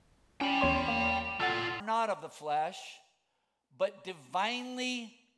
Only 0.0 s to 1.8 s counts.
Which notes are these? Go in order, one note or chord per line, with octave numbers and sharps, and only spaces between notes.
C#4 G5 B5
E2 C#5 C6
A#3
F4 A4 D5 F#5